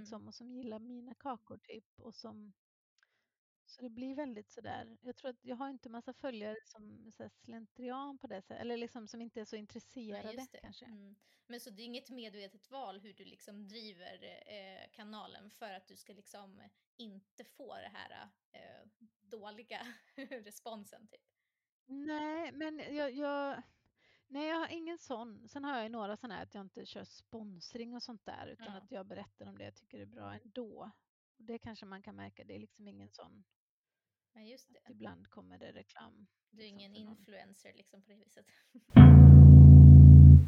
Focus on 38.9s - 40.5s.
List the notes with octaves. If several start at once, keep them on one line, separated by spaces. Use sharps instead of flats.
E2 C#3 G3 B3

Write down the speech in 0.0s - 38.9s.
liksom och som gillar mina kakor typ och som så det blir väldigt sådär. Jag tror att jag har inte massa följare som så slentrian på det sättet, eller liksom som inte är så intresserade Nej, kanske. Mm. Men så det är inget medvetet val hur du liksom driver eh, kanalen för att du ska liksom inte få det här eh, dåliga responsen typ? Nej, men jag, jag Nej, jag har ingen sån. Sen har jag några sådana här att jag inte kör sponsring och sånt där utan ja. att jag berättar om det jag tycker är bra ändå. Och det kanske man kan märka, det är liksom ingen sån. Nej, just det. Ibland kommer det reklam. Du är liksom, ingen influencer liksom på det viset?